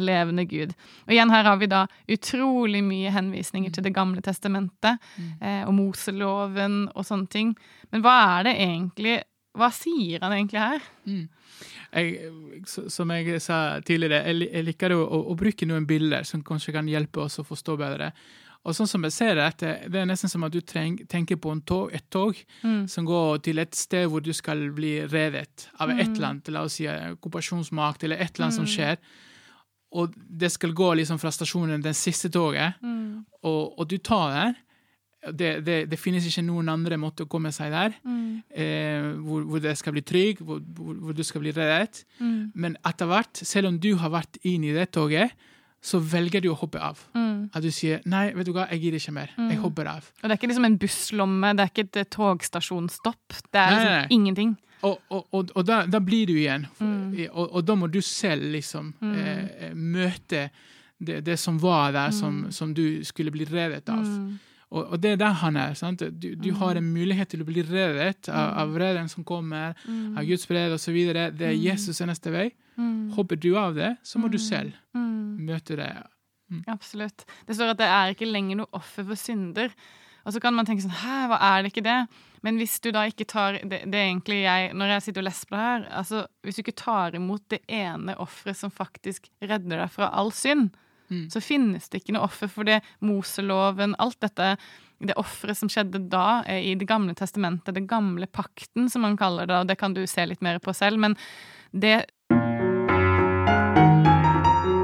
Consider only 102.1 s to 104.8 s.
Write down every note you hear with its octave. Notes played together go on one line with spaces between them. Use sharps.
A#2
F#3
F#2
F#2
G#3 F5
D#3 F#5
F2 G#5
A#5
F2
A#5
F#3